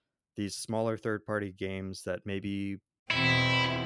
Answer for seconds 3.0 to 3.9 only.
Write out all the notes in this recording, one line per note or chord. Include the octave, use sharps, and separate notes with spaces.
E2 B2 C4 E4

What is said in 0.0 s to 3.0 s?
these smaller third party games that maybe